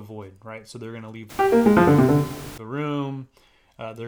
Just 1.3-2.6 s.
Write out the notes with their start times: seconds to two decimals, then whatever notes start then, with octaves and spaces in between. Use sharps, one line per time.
1.39 G4
1.52 A#3
1.66 G#3
1.77 F3
1.87 D3
1.98 C3
2.09 D3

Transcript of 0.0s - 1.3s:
avoid, right? So they're going to leave